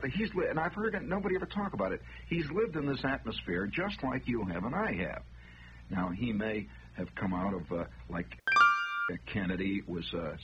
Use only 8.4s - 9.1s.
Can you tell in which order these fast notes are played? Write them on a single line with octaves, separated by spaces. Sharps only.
G6 D7 D6 F6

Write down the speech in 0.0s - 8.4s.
that. He's li- and I've heard nobody ever talk about it. He's lived in this atmosphere just like you have and I have. Now he may have come out of uh, like